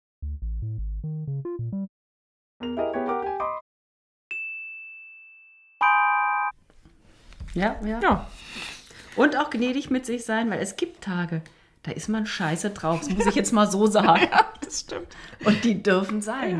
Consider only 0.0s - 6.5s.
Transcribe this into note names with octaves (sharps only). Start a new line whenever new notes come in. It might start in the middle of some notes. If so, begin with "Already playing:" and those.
D2
A1
A2
G#1
D#3
C#3
F4
A#2
G3
E2 A#4 F7
E4 G4 G#4 A#4 D#5
B3 E4 G4 G#4 C#5
G4 A#4 F#5 D6
G4 G#5
D#5 B5 C6 D6 D#6
E7
G#5 B5 C6 D#6 G6 D7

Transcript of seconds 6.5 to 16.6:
Ja, ja. ja. Und auch gnädig mit sich sein, weil es gibt Tage, da ist man scheiße drauf. Das muss ich jetzt mal so sagen. ja, das stimmt. Und die dürfen sein.